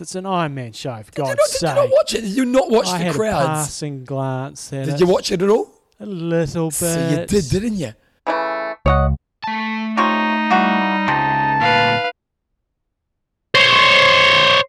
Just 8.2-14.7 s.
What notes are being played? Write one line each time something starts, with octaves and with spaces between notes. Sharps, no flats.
C#3 E3 A3
C#2 C#5 D#5 F#5
A3 A5
C3 D#4 F4 C#5
E3 G3 A#3 F#4
C#2 C3 A5
D2 A#2 B4 F5
C5 C#5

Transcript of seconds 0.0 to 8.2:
It's an Iron Man show, for Did you, God's not, did you sake. not watch it? Did you not watch I the had a crowds? passing glance at Did it. you watch it at all? A little bit. So you did, didn't you?